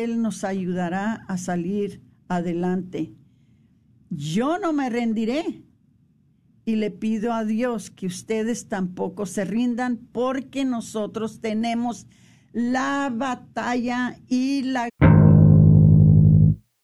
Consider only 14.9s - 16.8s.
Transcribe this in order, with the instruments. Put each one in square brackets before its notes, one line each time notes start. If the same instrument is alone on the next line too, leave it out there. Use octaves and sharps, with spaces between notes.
[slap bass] G#1 F#2 A#2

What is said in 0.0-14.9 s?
Él nos ayudará a salir adelante. Yo no me rendiré y le pido a Dios que ustedes tampoco se rindan porque nosotros tenemos la batalla y la